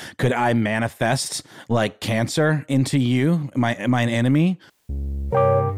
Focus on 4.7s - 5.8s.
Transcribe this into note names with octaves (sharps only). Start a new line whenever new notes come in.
C#2
G2 C3 A#4 C#5 G5 D6